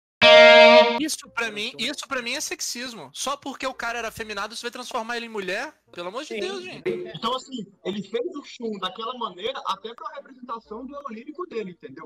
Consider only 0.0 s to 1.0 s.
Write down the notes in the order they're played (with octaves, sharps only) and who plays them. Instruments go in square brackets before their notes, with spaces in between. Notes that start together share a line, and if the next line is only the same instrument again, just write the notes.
[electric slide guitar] A#3 [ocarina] D#5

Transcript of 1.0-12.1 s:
Isso pra mim, isso para mim é sexismo. Só porque o cara era afeminado, você vai transformar ele em mulher? Pelo amor de Sim. Deus, gente. Então, assim, ele fez o Shun daquela maneira até pra representação do lírico dele, entendeu?